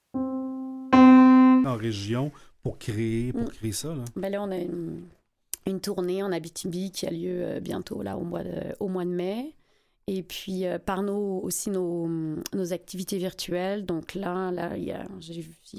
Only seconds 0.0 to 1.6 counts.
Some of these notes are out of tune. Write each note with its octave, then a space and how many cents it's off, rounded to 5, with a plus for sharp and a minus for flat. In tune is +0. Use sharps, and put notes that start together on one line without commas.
C4 +5
C4 -25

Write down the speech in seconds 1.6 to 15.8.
en région pour créer, pour mm. créer ça. Là. Ben là, on a une, tournée en Abitibi qui a lieu euh, bientôt là, au, mois de, au mois de mai. Et puis, euh, par nos, aussi nos, nos, activités virtuelles. Donc là, là il, y a, il